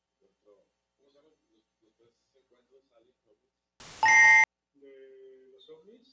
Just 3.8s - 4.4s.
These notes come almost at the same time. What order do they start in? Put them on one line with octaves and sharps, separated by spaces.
A5 A#6 C7